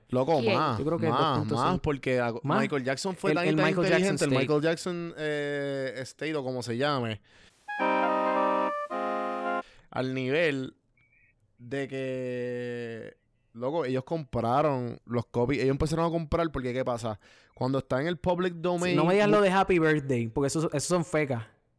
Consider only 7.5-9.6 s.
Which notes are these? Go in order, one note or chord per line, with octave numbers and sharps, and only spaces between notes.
G#5
G3 C4 D#4 G5
F5
D#5
C5
D5
G#3 C4 F4 D#5
F5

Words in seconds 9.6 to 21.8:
al nivel de que, loco, ellos compraron los copies, ellos empezaron a comprar porque, ¿qué pasa? Cuando está en el public domain... no me digas lo de Happy Birthday, porque eso, eso son fecas.